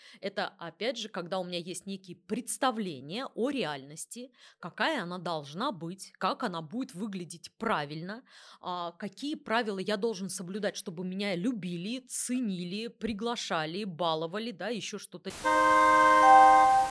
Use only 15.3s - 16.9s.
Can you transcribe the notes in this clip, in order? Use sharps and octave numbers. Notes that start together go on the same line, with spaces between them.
D#4 C5
G5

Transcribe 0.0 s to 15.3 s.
это, опять же, когда у меня есть некие представления о реальности, какая она должна быть, как она будет выглядеть правильно, а, какие правила я должен соблюдать, чтобы меня любили, ценили, приглашали, баловали, да, еще что-то